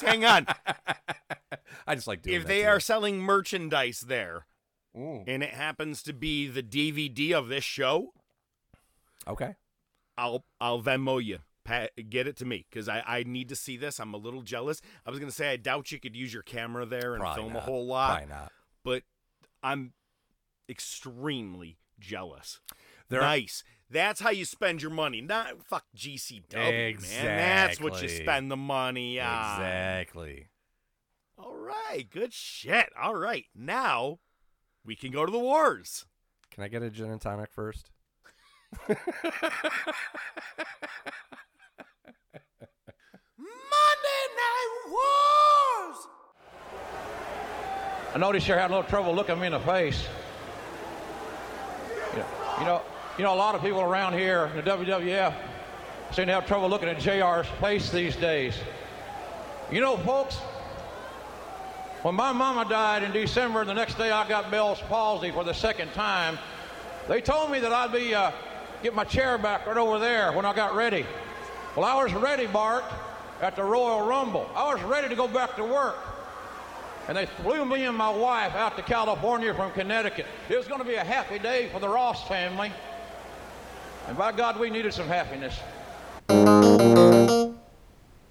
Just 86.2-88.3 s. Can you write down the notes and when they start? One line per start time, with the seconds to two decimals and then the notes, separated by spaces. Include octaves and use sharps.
86.30 G#2 G3
86.46 G#3
86.62 A#3
86.79 A#2 G3
86.96 F3
87.12 G3
87.28 A#3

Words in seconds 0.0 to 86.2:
Hang on. I just like doing if they to are selling merchandise there, and it happens to be the DVD of this show, Okay. I'll I'll Venmo you. Pat, get it to me because I, I need to see this. I'm a little jealous. I was gonna say I doubt you could use your camera there and Probably film not. a whole lot, Probably not. but I'm extremely jealous. There- nice. That's how you spend your money. Not fuck GCW, man. That's what you spend the money on. Exactly. All right, good shit. All right, now we can go to the wars. Can I get a gin and tonic first? Monday Night Wars! I noticed you're having a little trouble looking me in the face. You know, you know, you know, a lot of people around here in the WWF seem to have trouble looking at JR's face these days. You know, folks, when my mama died in December, the next day I got Bell's palsy for the second time. They told me that I'd be uh, get my chair back right over there when I got ready. Well, I was ready, Bart, at the Royal Rumble. I was ready to go back to work. And they flew me and my wife out to California from Connecticut. It was going to be a happy day for the Ross family. And by God, we needed some happiness.